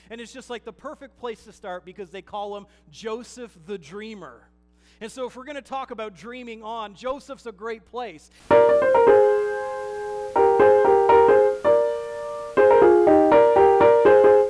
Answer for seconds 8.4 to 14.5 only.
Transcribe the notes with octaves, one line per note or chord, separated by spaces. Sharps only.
A#4 D5
D5
C5
A#4
G#4 C5
G4 A#4
G#4 C5
G4 A#4
G4 A#4
G#4 C5
A#4 D5
G#4 C5
A#4
F4 G#4
D#4 G4
A#4 D5
G4 A#4
A#4 D5
G#4 C5
G#4 C5